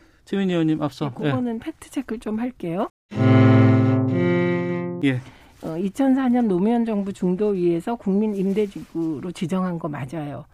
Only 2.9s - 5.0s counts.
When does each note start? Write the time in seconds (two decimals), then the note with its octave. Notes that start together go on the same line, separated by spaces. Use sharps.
3.15 A2 C3
4.11 F3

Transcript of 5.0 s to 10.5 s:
예. 어, 2004년 노무현 정부 중도위에서 국민 임대지구로 지정한 거 맞아요.